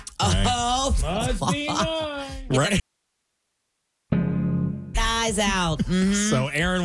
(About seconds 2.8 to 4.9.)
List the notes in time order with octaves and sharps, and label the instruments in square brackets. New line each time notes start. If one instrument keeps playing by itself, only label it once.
[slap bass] F#1 F3 G#3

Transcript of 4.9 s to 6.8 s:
the eyes out. Mhm. So Eryn